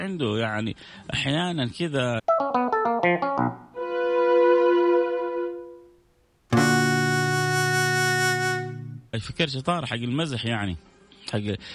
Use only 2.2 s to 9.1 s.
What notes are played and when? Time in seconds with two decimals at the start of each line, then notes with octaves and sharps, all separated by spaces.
2.28 E5
2.40 C#4
2.54 B3
2.73 A4
2.85 A#3
3.03 F3
3.22 C#4
3.38 B1
3.78 F4 B4
6.53 A#2 D3 F#4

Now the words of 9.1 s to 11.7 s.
يفكر شطارة حق المزح يعني حق